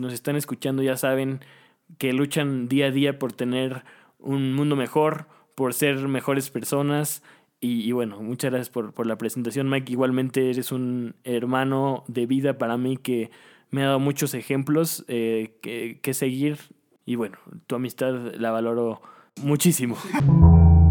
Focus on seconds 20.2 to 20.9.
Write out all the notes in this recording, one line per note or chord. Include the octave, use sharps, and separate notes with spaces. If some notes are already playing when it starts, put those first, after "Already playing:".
Already playing: C#3
E3
E2
D#3